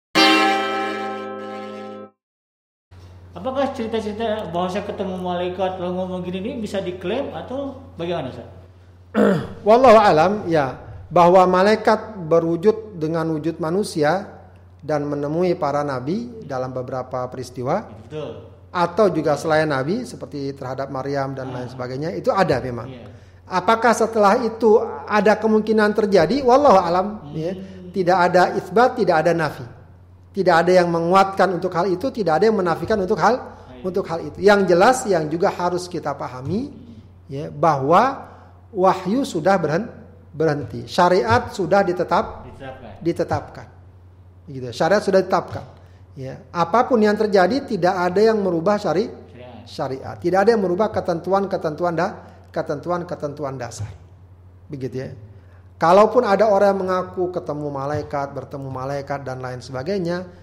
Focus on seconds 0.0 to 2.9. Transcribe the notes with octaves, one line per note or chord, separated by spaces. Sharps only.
G#2 C4 G4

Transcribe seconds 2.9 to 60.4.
apakah cerita-cerita bahwa saya ketemu malaikat lalu ngomong gini ini bisa diklaim atau bagaimana, Ustaz? Wallahu alam, ya bahwa malaikat berwujud dengan wujud manusia dan menemui para nabi dalam beberapa peristiwa. Betul. Atau juga selain nabi seperti terhadap Maryam dan ah. lain sebagainya itu ada memang. Yeah. Apakah setelah itu ada kemungkinan terjadi? Wallahu alam. Ya. Tidak ada isbat, tidak ada nafi. Tidak ada yang menguatkan untuk hal itu, tidak ada yang menafikan untuk hal untuk hal itu. Yang jelas yang juga harus kita pahami ya bahwa wahyu sudah berhenti. Syariat sudah ditetap ditetapkan. ditetapkan. Gitu. Syariat sudah ditetapkan. Ya, apa pun yang terjadi tidak ada yang merubah syari syariat. Tidak ada yang merubah ketentuan-ketentuan dah ketentuan-ketentuan dasar. Begitu ya. Kalaupun ada orang yang mengaku ketemu malaikat, bertemu malaikat dan lain sebagainya,